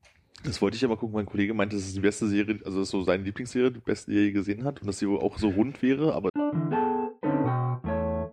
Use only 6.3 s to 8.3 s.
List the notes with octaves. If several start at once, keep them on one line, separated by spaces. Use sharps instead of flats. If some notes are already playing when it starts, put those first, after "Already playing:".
D4 D5
D3 E3
B3 G#4 A4 G5 A5
D3 C4 C#4 D#4 A4 B4
B2 F#4 G5
E2 A3 C#5